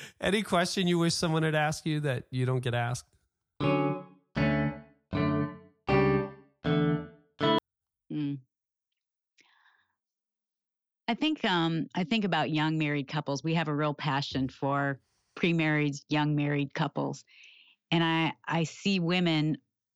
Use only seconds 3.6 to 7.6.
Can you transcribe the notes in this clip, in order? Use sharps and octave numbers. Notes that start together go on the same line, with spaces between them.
D3 F#3 C#4
D2 D3 A3 C#4
F#2 D3 A3
C#2 C#3 G3 D4 G4
E2 D3 A3
D3 A3 E4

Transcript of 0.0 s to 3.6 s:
any question you wish someone had asked you that you don't get asked?